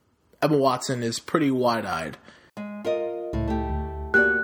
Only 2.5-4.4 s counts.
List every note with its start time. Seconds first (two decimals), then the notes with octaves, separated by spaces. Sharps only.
2.57 G#3
2.84 F4 A#4 D#5
3.33 C#2 A2 E4
3.48 A3 G4
3.70 D2
4.14 A#3 B3 F#4 G4 D5 F#6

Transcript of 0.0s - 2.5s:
Emma Watson is pretty wide eyed,